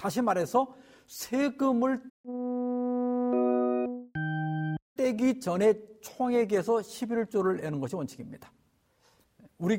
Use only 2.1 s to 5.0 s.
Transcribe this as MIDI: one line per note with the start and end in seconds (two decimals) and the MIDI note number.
2.27 4.05 59
3.33 3.85 66
3.33 3.85 75
4.15 4.76 51
4.15 4.76 79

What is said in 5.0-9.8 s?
떼기 전에 총액에서 11조를 내는 것이 원칙입니다. 우리